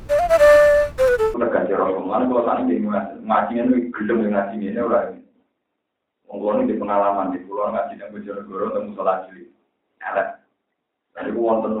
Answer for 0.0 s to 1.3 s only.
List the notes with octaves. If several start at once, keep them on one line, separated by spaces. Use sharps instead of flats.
D5
F5
E5
D5
C5
B4
A4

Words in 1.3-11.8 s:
terganti Rasulullah. Kalau tadi ngaji ini gelem ngaji ini orang. Wong di pengalaman di pulau ngaji yang Bojonegoro temu salat cilik. Dan itu wonten